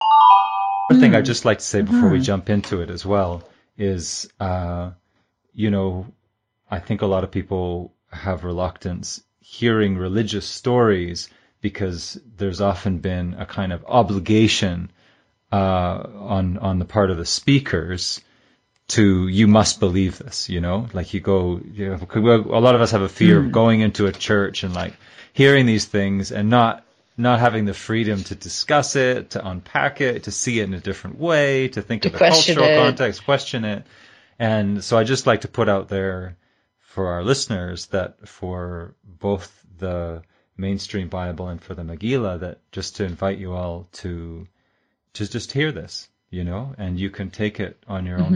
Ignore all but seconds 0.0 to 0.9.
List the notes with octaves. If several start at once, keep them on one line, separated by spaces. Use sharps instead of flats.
A5
D6
B5
G5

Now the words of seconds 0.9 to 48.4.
more thing I'd just like to say before mm-hmm. we jump into it as well is, uh, you know, I think a lot of people have reluctance hearing religious stories because there's often been a kind of obligation uh, on on the part of the speakers to you must believe this, you know, like you go, you know, a lot of us have a fear mm. of hmm. going into a church and like hearing these things and not not having the freedom to discuss it, to unpack it, to see it in a different way, to think to of the cultural it. context, question it. And so I just like to put out there for our listeners that for both the mainstream Bible and for the Megillah that just to invite you all to just just hear this, you know, and you can take it on your mm-hmm.